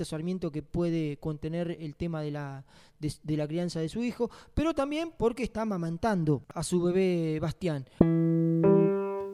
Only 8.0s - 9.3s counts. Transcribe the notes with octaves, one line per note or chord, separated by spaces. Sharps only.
E3
G3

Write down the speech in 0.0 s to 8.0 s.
Sarmiento que puede contener el tema de la, de, la crianza de su hijo, pero también porque está amamantando a su bebé Bastián.